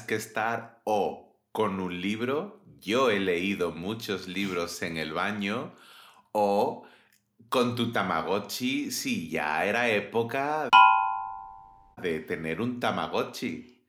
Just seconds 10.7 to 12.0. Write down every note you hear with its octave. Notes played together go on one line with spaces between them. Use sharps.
G5 A5 B5 C6 F6 D#7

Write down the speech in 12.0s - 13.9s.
de tener un Tamagotchi.